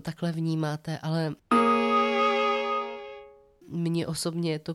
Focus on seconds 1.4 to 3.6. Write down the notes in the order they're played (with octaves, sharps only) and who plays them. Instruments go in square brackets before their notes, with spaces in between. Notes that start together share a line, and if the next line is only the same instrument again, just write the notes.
[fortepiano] A#3 [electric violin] G#4 C#5 [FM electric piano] D#6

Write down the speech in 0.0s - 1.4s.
takhle vnímáte, ale